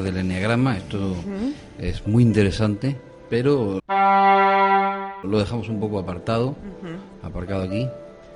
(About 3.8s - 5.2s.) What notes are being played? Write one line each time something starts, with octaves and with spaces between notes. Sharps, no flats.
G3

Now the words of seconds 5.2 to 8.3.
lo dejamos un poco apartado, aparcado aquí.